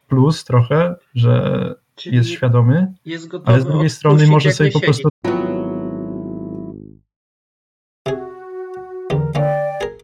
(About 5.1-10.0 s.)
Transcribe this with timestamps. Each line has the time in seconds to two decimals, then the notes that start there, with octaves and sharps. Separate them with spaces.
5.25 G#1 F3 F#3 B3 E4
8.06 C3 F#4 G#4
9.10 E2 D3 G4 A#4
9.35 D3 A#3 C#4 D5 G5
9.81 G#4 A#4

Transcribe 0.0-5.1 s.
plus trochę, że Czyli jest świadomy, jest ale z drugiej strony może sobie po prostu